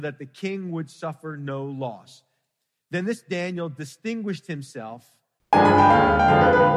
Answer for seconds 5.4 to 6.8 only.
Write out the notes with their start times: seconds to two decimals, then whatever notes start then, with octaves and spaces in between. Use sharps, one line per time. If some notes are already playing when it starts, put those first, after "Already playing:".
5.53 G2 F3 G#3 D4 G#5
5.65 B5
5.78 G5
5.90 D#2 D3 G#3 F5
6.19 G5
6.28 F2 D3 F3 G#3 F5
6.41 B4
6.53 B4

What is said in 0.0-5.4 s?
that the king would suffer no loss. Then this Daniel distinguished himself